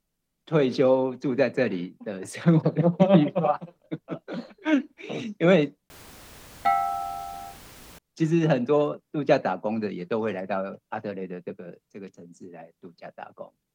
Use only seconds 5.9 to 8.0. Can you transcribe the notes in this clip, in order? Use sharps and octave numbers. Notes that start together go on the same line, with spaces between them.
F5 G5 E6